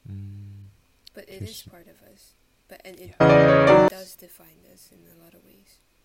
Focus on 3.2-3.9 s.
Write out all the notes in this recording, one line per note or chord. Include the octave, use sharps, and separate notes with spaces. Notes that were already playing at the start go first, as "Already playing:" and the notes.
Already playing: E2 C#3 E3 D#5
D5
C#5
D#3 F#3 D5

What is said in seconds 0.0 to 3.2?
嗯，But it is part of us. But and it yes.